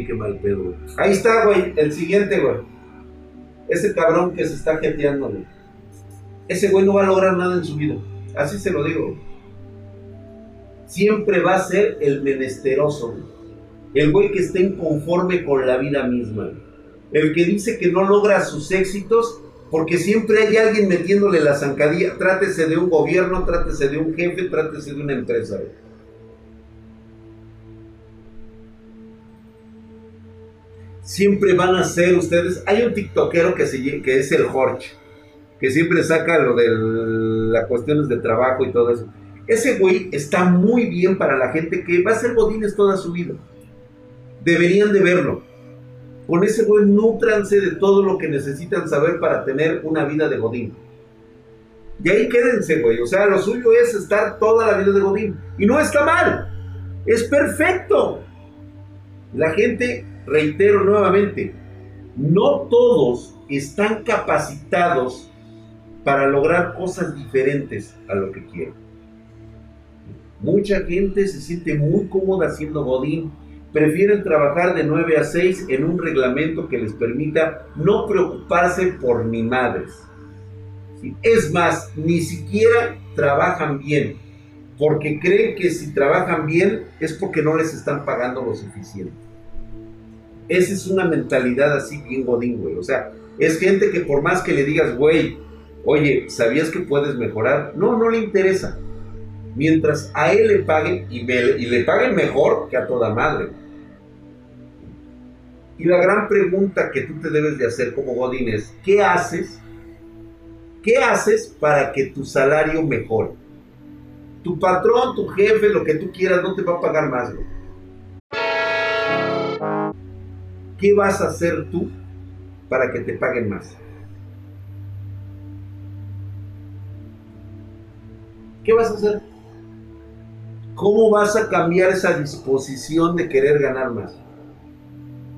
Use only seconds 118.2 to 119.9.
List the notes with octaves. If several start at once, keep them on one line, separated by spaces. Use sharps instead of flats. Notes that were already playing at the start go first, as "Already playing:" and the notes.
C#4 A4 A#4 E5
G#2 C#3 F3
G#2 D#3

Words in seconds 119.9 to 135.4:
¿Qué vas a hacer tú para que te paguen más? ¿Qué vas a hacer? ¿Cómo vas a cambiar esa disposición de querer ganar más?